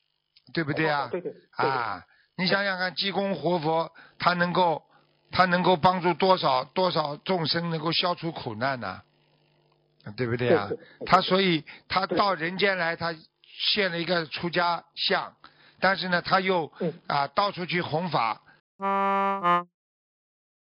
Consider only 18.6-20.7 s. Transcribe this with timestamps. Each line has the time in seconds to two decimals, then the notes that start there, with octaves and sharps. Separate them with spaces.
18.82 G3
19.43 F3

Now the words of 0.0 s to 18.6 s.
对不对啊？对对。啊，你想想看，济公活佛，他能够他能够帮助多少多少众生能够消除苦难呢？对不对啊？他所以他到人间来，他现了一个出家相，但是呢，他又啊到处去弘法，